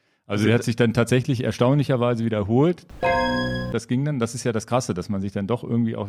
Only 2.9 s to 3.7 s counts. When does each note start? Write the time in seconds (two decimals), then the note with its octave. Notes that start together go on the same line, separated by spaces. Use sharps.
3.03 B1 C5 F5 A#5 G#6 C7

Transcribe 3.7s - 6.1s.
Das ging dann, das ist ja das Krasse, dass man sich dann doch irgendwie auch